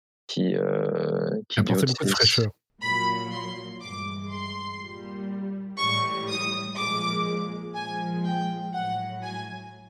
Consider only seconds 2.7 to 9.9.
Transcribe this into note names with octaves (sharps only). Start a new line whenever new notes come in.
A#2 F#3 B5
C6
G2 E3 G#3 D6
C6
A#2 G3
A2 E3 G3 C#6
D#6
A#2 F3 G#3 D6
A#2 F3 G#3 G#5
G5
A2 F#3 F#5
G#5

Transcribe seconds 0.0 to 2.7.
qui, euh, qui a apporté beaucoup de fraîcheur.